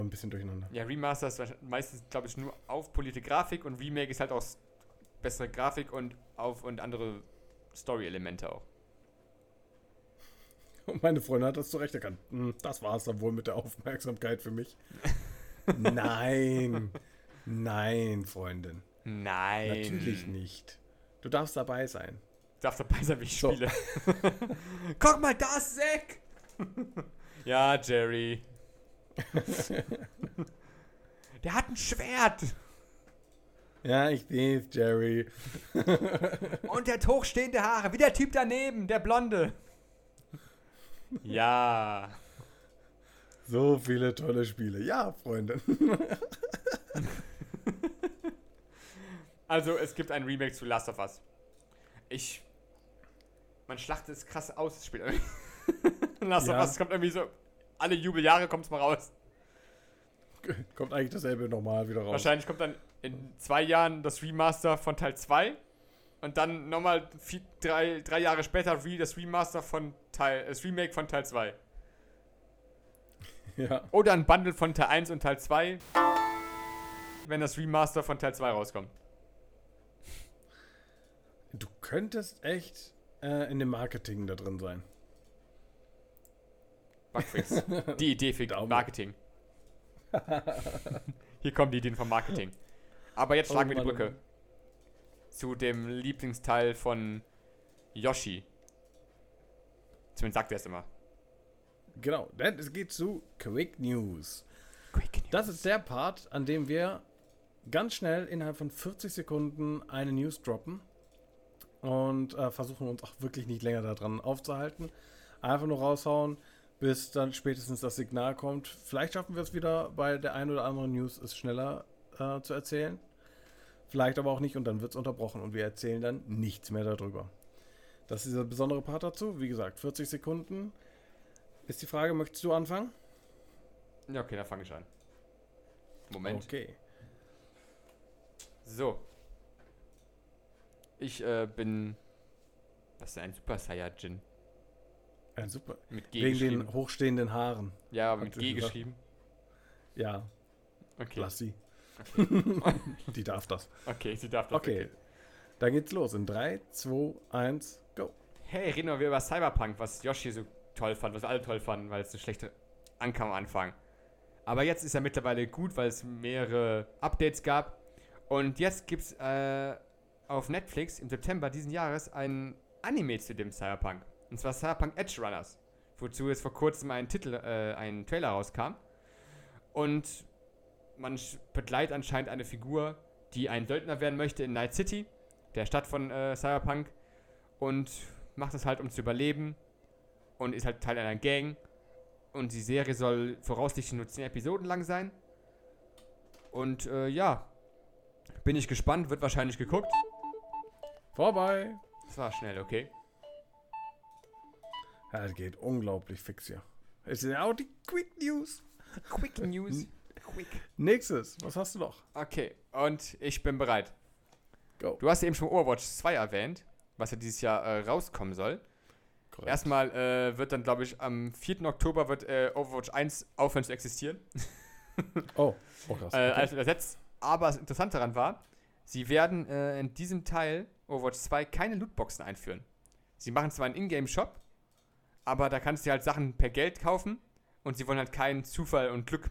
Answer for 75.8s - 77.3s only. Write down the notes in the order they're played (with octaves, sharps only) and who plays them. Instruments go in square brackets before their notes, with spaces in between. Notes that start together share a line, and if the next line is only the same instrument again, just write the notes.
[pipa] F3 D4 [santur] E4 A5
[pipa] A4